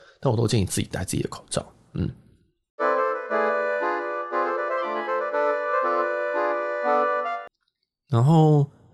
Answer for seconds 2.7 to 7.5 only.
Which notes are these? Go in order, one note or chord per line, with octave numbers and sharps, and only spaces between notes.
C4 E4 A4 B4 D5
A4 C5
B4
A3 E4 G#4 B4 D5
D4 F4 G#4
C4 F4 G#4 B4 D5
A4 C5
B4 D5
C5 E5
C6
A3 D4 F4 B5 D6
G#5 B5
A4 C5
B4 D5
D4 A4 B4 D5
C5
C4 F4 A4 B4 D5
D4 F4 G#4
B3 D4 A4
F5